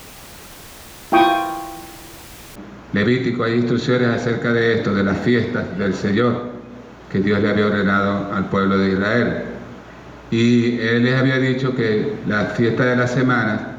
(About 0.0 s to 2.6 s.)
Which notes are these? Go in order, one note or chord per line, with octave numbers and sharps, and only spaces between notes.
E4 F4 G5 C#6 D#6